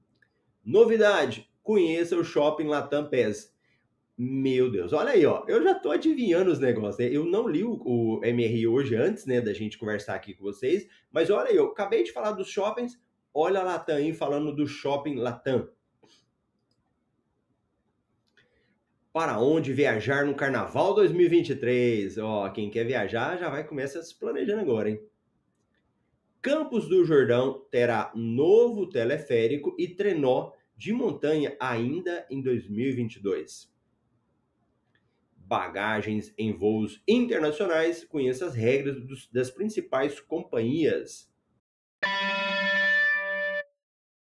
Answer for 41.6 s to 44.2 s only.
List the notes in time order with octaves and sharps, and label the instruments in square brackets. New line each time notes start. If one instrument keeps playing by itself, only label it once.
[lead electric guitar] D5 B5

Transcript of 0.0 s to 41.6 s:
Novidade: conheça o Shopping Latam PES. Meu Deus, olha aí, ó. Eu já tô adivinhando os negócios, né? Eu não li o, o, MRI hoje antes, né, da gente conversar aqui com vocês, mas olha aí, eu acabei de falar dos shoppings, olha a Latam aí falando do shopping Latam. Para onde viajar no Carnaval 2023? Ó, quem quer viajar já vai começar se planejando agora, hein? Campos do Jordão terá novo teleférico e trenó de montanha ainda em 2022 bagagens em voos internacionais, conheça as regras dos, das principais companhias.